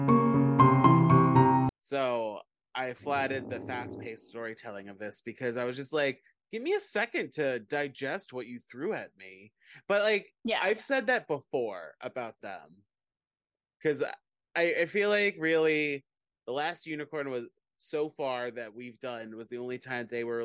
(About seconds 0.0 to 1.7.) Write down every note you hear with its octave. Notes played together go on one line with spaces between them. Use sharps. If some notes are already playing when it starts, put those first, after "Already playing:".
Already playing: C#3
A#3 C#6
C#3
C3 C6
E3 C6
C3 C#6
C3 A#5